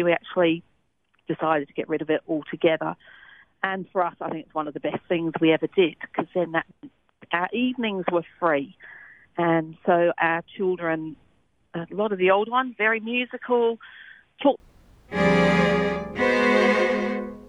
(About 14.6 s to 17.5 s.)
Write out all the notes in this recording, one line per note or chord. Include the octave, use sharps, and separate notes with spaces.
D2 F3 G3 C4 G#4 D5
G#3 B3 F#4 C5